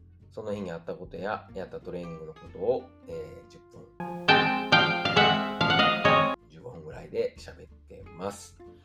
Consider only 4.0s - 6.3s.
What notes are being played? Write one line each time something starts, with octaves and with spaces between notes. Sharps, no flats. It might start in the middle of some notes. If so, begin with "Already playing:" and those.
Already playing: F3 G#5
G#3 C4 G5 A5
F3 F5 G5
F5
G#3 C4 E5 F#5
F3 F5
F#5
D#5 F5
G#3 C4 C#5 D#5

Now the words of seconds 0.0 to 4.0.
その日にあったことややったトレーニングのことを、えー10分、